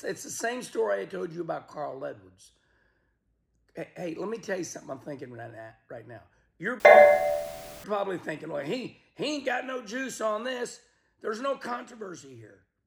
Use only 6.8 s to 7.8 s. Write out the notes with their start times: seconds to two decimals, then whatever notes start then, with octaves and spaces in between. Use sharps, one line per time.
6.85 D5 E5 F#5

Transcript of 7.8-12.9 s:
probably thinking, well, he, he ain't got no juice on this. There's no controversy here.